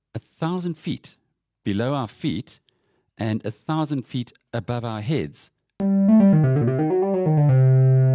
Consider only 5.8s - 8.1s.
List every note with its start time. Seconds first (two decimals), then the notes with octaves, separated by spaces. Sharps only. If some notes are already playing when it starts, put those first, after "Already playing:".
Already playing: G3
6.08 A3
6.20 G3
6.33 D#3
6.44 C3
6.56 D3
6.61 A#2
6.67 C3
6.79 D#3
6.90 F#3
7.02 G3
7.14 F#3
7.26 D#3
7.37 D3
7.49 C3